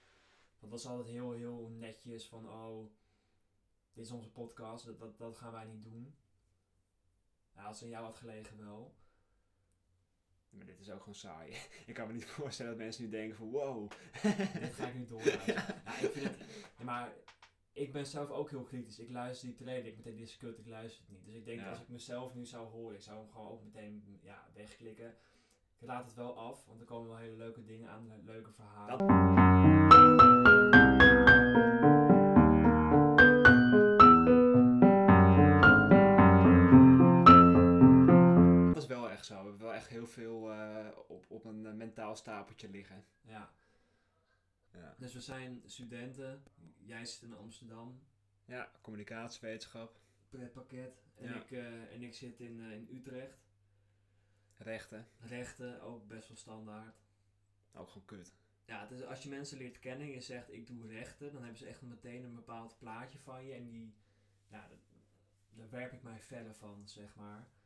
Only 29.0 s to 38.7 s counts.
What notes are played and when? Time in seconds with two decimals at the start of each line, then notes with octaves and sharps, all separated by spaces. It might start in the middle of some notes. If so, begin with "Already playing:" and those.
Already playing: G3
29.09 F#2
29.37 F#2
29.64 D#3
29.91 B3 E6
30.19 B2 E6
30.45 G#3 F6
30.73 C2 G6
31.00 B3 G#6
31.27 B2 G6
31.55 A#3
31.83 D3
32.09 G3
32.36 D#2
32.64 A#3
32.91 D3
33.18 B3 G6
33.45 B2 F#6
33.72 G#3
34.00 E2 E6
34.27 B3
34.54 B2
34.82 G3
35.08 F#2
35.37 D3
35.63 G#1 F6
35.91 G3
36.18 F#2
36.45 F2
36.72 C3
37.00 F3
37.26 F2 E6
37.55 F2
37.81 C3
38.08 F3
38.37 F2